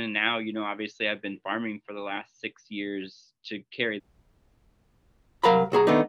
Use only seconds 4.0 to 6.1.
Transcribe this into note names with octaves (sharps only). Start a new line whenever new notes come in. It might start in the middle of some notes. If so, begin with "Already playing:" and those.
C2 F#3 A#4 F5 A#5 B5
C2 F#4 G#4 A#5
D#3 A3 B3 D4 D#4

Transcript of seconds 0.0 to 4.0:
And now, you know, obviously, I've been farming for the last six years to carry